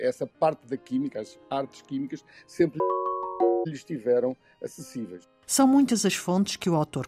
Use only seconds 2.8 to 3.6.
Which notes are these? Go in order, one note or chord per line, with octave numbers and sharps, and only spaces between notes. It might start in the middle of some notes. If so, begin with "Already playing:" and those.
Already playing: F#4 A#4 C#5 B5
C#6
C#6
A#5
F4 A#4 C#5 F#5